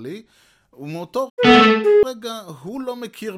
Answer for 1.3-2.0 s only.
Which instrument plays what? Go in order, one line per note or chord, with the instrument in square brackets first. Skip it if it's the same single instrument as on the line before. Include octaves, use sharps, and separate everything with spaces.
[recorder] B4
[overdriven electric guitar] B3 [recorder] A4
[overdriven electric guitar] A3
[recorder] G#4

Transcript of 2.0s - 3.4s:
רגע הוא לא מכיר